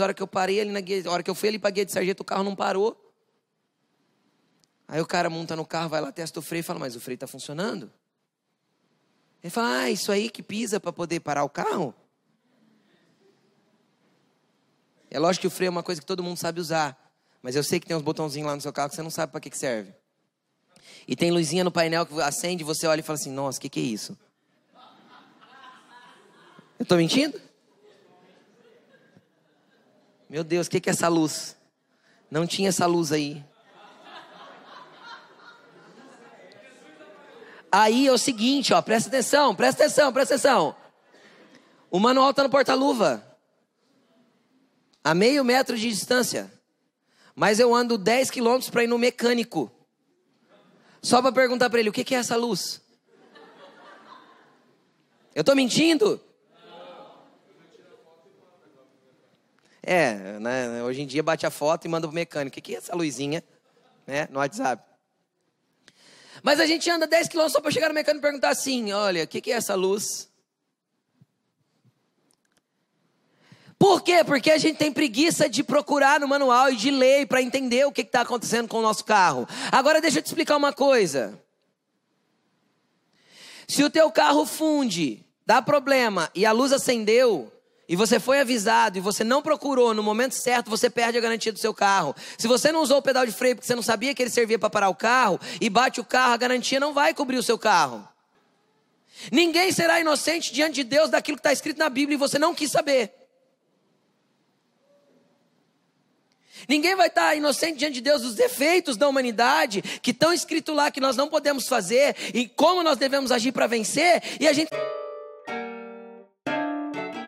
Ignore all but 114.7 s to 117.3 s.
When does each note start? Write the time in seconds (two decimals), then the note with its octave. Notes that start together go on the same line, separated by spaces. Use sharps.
114.71 G#4 A4 B4 D5 D#5
115.47 G3 A#3 A#4 F#5 G#5 A#5
116.46 D4 E4 C5 C#5 D#5 F5
116.94 F#3 A4 E5
117.13 A#3 E4 G5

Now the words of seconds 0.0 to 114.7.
hora que eu parei ali na guia, hora que eu fui ali para a guia de sargento, o carro não parou. Aí o cara monta no carro, vai lá, testa o freio e fala: Mas o freio está funcionando? Ele fala: Ah, isso aí que pisa para poder parar o carro? É lógico que o freio é uma coisa que todo mundo sabe usar. Mas eu sei que tem uns botãozinhos lá no seu carro que você não sabe para que, que serve. E tem luzinha no painel que acende, você olha e fala assim: Nossa, o que, que é isso? Eu estou mentindo? Meu Deus, o que, que é essa luz? Não tinha essa luz aí. Aí é o seguinte, ó, presta atenção, presta atenção, presta atenção. O manual está no porta-luva. A meio metro de distância. Mas eu ando 10 quilômetros para ir no mecânico. Só para perguntar para ele, o que, que é essa luz? Eu estou mentindo? É, né, hoje em dia bate a foto e manda pro mecânico. O que, que é essa luzinha? Né, no WhatsApp. Mas a gente anda 10 quilômetros só para chegar no mecânico e perguntar assim: olha, o que, que é essa luz? Por quê? Porque a gente tem preguiça de procurar no manual e de ler para entender o que está acontecendo com o nosso carro. Agora deixa eu te explicar uma coisa. Se o teu carro funde, dá problema e a luz acendeu, e você foi avisado e você não procurou no momento certo, você perde a garantia do seu carro. Se você não usou o pedal de freio porque você não sabia que ele servia para parar o carro e bate o carro, a garantia não vai cobrir o seu carro. Ninguém será inocente diante de Deus daquilo que está escrito na Bíblia e você não quis saber. Ninguém vai estar inocente diante de Deus dos defeitos da humanidade que estão escritos lá que nós não podemos fazer e como nós devemos agir para vencer e a gente